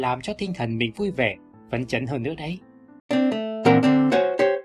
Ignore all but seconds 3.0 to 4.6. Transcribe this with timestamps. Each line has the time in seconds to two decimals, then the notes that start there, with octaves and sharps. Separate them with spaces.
3.11 C4 D4
3.32 A3
3.65 A#2 E3 C4 D4 A#4 F#5
3.83 D3 C4 D4
4.12 F#4 C5 C#5 G#5
4.39 G4 C5 C#5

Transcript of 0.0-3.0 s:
làm cho tinh thần mình vui vẻ, phấn chấn hơn nữa đấy.